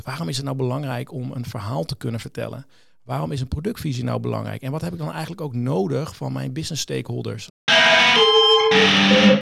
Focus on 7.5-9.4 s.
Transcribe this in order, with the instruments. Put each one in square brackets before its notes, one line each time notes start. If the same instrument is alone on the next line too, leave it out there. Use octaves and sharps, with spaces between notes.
[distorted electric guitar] A#3 B3 [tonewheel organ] E5 G#5 G6
[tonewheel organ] A4 G#5 [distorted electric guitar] C6
[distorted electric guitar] G2 C#3
[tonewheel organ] G#3 C5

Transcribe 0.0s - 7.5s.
Waarom is het nou belangrijk om een verhaal te kunnen vertellen? Waarom is een productvisie nou belangrijk? En wat heb ik dan eigenlijk ook nodig van mijn business stakeholders?